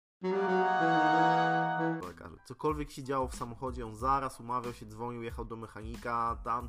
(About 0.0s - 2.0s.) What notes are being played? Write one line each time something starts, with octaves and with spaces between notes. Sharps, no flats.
F#3
G3 A#3 D#4 G#4 C#5 F#5
F#3
E3
D#3
E3
E3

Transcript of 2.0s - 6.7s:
lekarzy. Cokolwiek się działo w samochodzie, on zaraz umawiał się, dzwonił, jechał do mechanika, tam